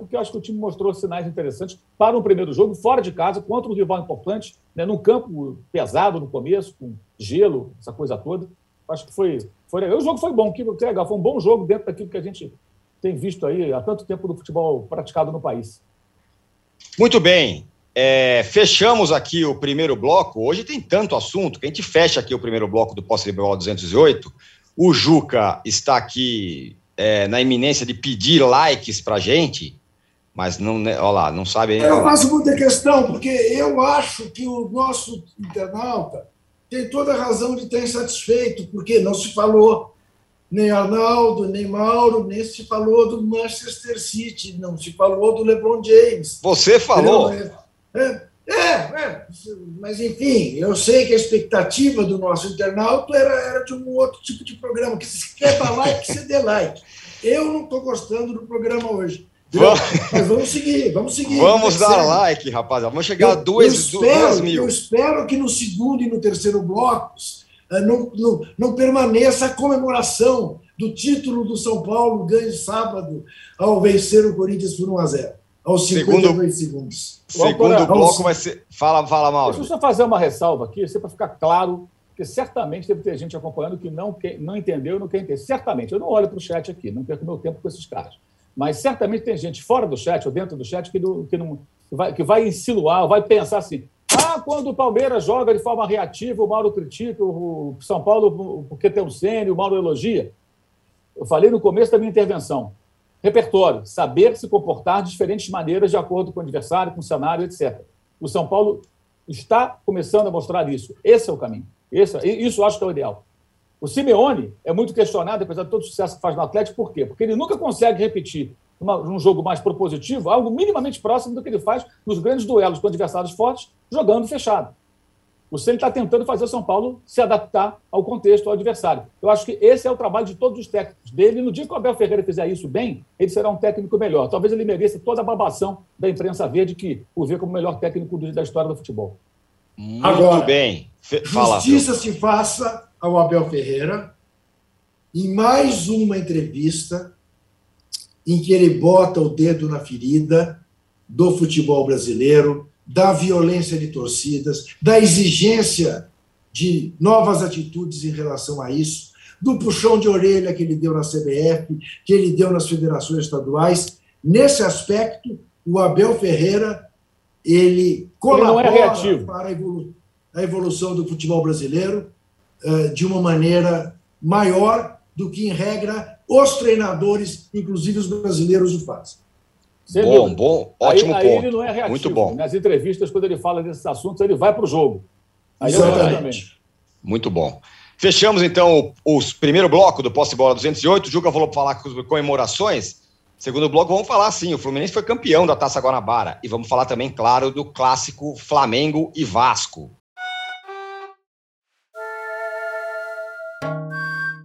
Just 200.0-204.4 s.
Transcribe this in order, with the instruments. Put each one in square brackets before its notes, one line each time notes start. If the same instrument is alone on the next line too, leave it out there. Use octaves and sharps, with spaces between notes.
[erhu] F#5
G4
[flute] A4 [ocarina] E5 [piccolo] F6
[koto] D#3 C#4
[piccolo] C#6 [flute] G6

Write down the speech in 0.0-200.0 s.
porque eu acho que o time mostrou sinais interessantes para um primeiro jogo, fora de casa, contra um rival importante, né, num campo pesado no começo, com gelo, essa coisa toda. Acho que foi, foi legal. O jogo foi bom, que, legal. Foi um bom jogo dentro daquilo que a gente tem visto aí há tanto tempo do futebol praticado no país. Muito bem. É, fechamos aqui o primeiro bloco. Hoje tem tanto assunto que a gente fecha aqui o primeiro bloco do Posse Liberal 208. O Juca está aqui é, na iminência de pedir likes para gente, mas não, né, olha lá, não sabe. Eu faço muita questão, porque eu acho que o nosso internauta tem toda a razão de estar insatisfeito, porque não se falou nem Arnaldo, nem Mauro, nem se falou do Manchester City, não se falou do LeBron James. Você falou? É, é, mas enfim, eu sei que a expectativa do nosso internauta era, era de um outro tipo de programa, que se quer dar like, você dê like. Eu não estou gostando do programa hoje. Vamos. Mas vamos seguir, vamos seguir. Vamos dar segue. like, rapaziada. Vamos chegar eu, a duas, eu espero, duas mil. Eu espero que no segundo e no terceiro blocos eh, não, não, não permaneça a comemoração do título do São Paulo ganho sábado ao vencer o Corinthians por 1 a 0 aos 52 segundo, segundos. Segundo bloco vai ser. Fala, fala, Mauro. Deixa eu só fazer uma ressalva aqui, para ficar claro, porque certamente deve ter gente acompanhando que não, que, não entendeu e não quer entender. Certamente, eu não olho para o chat aqui, não perco meu tempo com esses caras. Mas certamente tem gente fora do chat ou dentro do chat que, do, que, não, que, vai, que vai insinuar, vai pensar assim: ah, quando o Palmeiras joga de forma reativa, o Mauro critica, o São Paulo porque tem o Sênio, o Mauro elogia. Eu falei no começo da minha intervenção. Repertório, saber se comportar de diferentes maneiras de acordo com o adversário, com o cenário, etc. O São Paulo está começando a mostrar isso. Esse é o caminho. Esse, isso eu acho que é o ideal. O Simeone é muito questionado, apesar de todo o sucesso que faz no Atlético, por quê? Porque ele nunca consegue repetir num jogo mais propositivo algo minimamente próximo do que ele faz nos grandes duelos com adversários fortes, jogando fechado. O Ceni está tentando fazer o São Paulo se adaptar ao contexto, ao adversário. Eu acho que esse é o trabalho de todos os técnicos dele. No dia que o Abel Ferreira fizer isso bem, ele será um técnico melhor. Talvez ele mereça toda a babação da imprensa verde que o vê como o melhor técnico da história do futebol. Muito Agora, bem. Fala, justiça se faça ao Abel Ferreira em mais uma entrevista em que ele bota o dedo na ferida do futebol brasileiro, da violência de torcidas, da exigência de novas atitudes em relação a isso, do puxão de orelha que ele deu na CBF, que ele deu nas federações estaduais. Nesse aspecto, o Abel Ferreira ele colabora ele é para a evolução do futebol brasileiro uh, de uma maneira maior do que, em regra, os treinadores, inclusive os brasileiros, o fazem. Sem bom, dúvida. bom, ótimo aí, ponto. Aí ele não é reativo. Muito bom. Nas entrevistas, quando ele fala desses assuntos, ele vai para o jogo. Aí Exatamente. Muito bom. Fechamos, então, o primeiro bloco do Posse Bola 208. O Juca falou para falar com comemorações. Segundo bloco, vamos falar sim. O Fluminense foi campeão da Taça Guanabara. E vamos falar também, claro, do clássico Flamengo e Vasco.